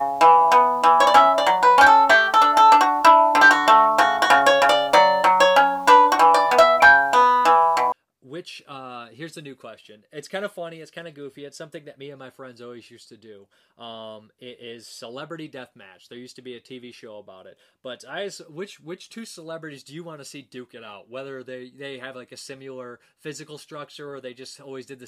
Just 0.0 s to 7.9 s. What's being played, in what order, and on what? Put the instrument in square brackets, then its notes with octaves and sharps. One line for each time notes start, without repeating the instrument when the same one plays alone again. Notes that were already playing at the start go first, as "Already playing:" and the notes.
Already playing: [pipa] C#3
E3
B3
E3
C#5
D5
C#4 E5
D5
F#3
B4
C#4 G4
A4
A3 G4
A4
D4
A4
D4
F#4
D4 E4
D3
G4
F#4
A3
C#3 F#4
F#4
C#3
C#5
C#3
D5
F#3 D5
F#3
C#5
C#4
D4 B4
F#4
E3
D5
B3
E5
C#3 G5
B3
E3
B2